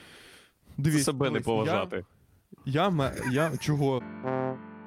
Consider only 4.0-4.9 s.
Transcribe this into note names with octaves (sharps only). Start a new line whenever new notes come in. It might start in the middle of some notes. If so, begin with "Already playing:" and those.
Already playing: G2 F3 A3
C3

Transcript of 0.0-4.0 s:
Дивись, себе не дивись, поважати. Я, я, я чого?